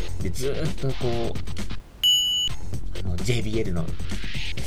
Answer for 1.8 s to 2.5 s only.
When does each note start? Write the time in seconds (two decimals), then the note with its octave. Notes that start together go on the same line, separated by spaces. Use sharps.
2.04 F#7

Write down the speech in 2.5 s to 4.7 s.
うあの JBL の